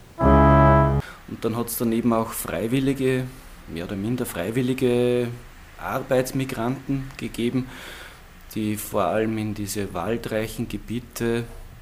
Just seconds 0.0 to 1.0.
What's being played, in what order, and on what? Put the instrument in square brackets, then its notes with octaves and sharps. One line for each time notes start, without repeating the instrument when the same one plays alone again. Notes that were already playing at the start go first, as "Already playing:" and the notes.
[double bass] C#2 C#3 [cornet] E4